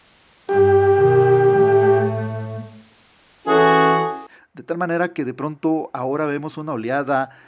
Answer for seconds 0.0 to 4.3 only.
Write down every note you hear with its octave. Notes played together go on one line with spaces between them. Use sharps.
G2 G4
B2 D#3
A2 A3
E3 C#4 F#4 G#4 A4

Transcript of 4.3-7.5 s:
De tal manera que de pronto ahora vemos una oleada